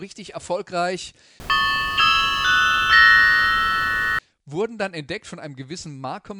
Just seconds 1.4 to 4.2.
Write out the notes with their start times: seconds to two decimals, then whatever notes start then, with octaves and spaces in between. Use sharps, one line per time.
1.50 C#6 D#6 A6 G7
1.98 D#6 E6 G#6 E7 F7 G7
2.44 F#6
2.90 E6 A6 A#6